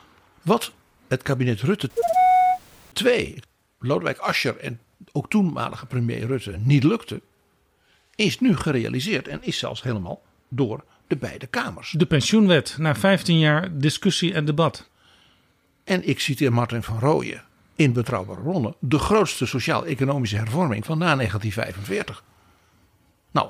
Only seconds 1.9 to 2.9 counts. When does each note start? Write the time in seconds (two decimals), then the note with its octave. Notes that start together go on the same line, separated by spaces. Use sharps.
1.97 A#4
2.03 F5
2.09 E5
2.14 F#5